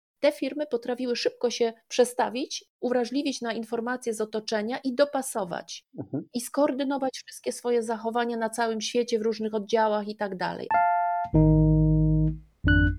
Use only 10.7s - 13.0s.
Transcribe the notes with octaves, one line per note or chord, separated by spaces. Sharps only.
F5 A5
A1 D#3 D#4
G#1 F2 D4 F#6